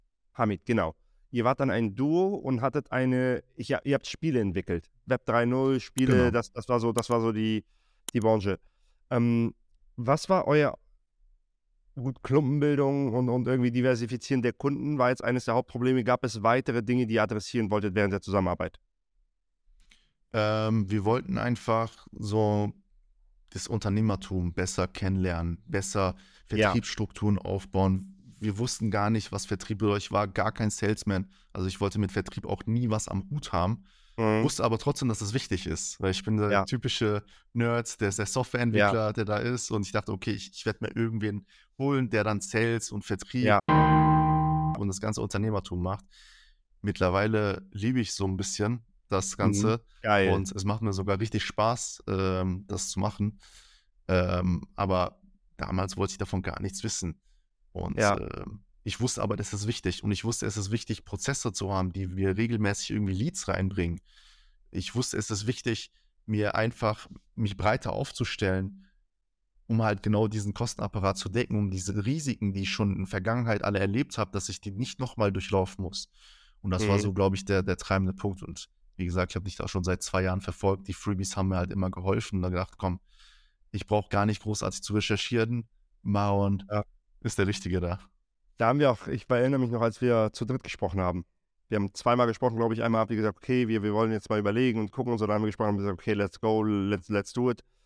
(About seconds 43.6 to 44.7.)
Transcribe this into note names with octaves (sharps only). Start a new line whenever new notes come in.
D2 D#3 G5 B5 C6